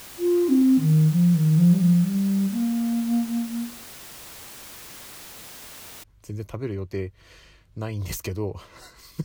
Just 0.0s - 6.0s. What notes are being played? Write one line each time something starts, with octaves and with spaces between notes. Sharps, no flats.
F4
C4
D#3
F3
D#3
F3
G3
F3
G3
A#3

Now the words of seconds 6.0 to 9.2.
全然食べる予定ないんですけど